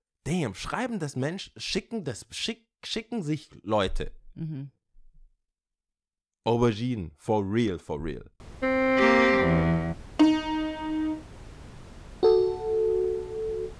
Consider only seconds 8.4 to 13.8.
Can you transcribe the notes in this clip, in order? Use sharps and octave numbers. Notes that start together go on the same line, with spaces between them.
C4
A#3 G4
E2
D#4
F#4 A4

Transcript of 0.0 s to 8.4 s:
damn, schreiben das Mensch, schicken das, schick, schicken sich Leute. Mhm. Aubergine, for real, for real.